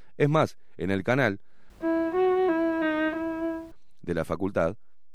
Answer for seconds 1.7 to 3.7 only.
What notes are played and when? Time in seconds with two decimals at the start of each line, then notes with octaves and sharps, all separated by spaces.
1.82 E4
2.16 F#4
2.49 E4
2.82 D#4
3.16 E4